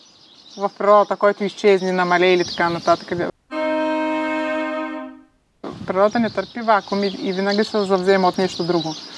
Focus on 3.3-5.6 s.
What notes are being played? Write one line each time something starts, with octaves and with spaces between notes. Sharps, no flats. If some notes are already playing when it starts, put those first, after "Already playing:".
C4 D#4